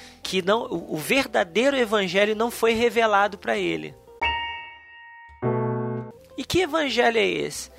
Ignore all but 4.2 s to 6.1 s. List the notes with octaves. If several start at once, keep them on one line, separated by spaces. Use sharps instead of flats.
A#5 C#7 E7 F7
B2 A3